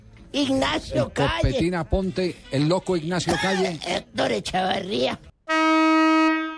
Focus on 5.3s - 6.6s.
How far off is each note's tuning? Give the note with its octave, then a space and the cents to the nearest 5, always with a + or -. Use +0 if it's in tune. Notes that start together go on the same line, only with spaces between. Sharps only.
D#4 +35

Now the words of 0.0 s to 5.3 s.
Ignacio El Calle. Copetina Ponte, el loco Ignacio Calle, Héctor Echeverría.